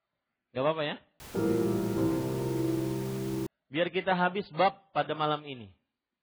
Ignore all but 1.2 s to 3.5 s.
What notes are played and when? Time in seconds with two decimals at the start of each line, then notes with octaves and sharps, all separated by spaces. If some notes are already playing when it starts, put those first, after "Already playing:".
1.34 A#1 A2 E3 G3 A#4
1.96 C2 C3 F3